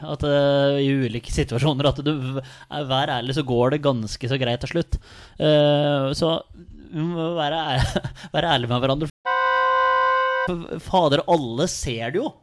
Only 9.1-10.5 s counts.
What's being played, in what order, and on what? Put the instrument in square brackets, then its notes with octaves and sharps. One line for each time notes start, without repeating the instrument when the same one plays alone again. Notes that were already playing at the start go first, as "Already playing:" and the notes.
[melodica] C5 F#5 B5